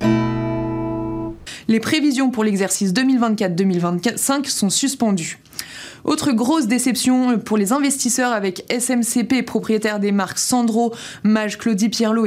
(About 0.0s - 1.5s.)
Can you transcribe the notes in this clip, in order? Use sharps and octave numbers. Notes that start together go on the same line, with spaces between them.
B2 A3 E4